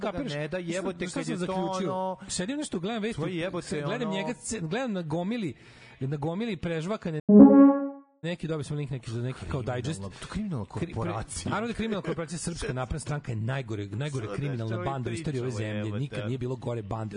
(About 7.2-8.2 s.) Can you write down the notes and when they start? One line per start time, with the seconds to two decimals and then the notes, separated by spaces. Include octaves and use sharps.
7.29 G#3
7.39 C#4
7.50 C#4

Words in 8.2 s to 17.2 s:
neki dobio sam link neki za neki kao digest To kriminalna korporacija. Naravno da kriminalna korporacija Srpska napredna stranka je najgore najgore kriminalna banda u istoriji ove zemlje. Nikad nije bilo gore bande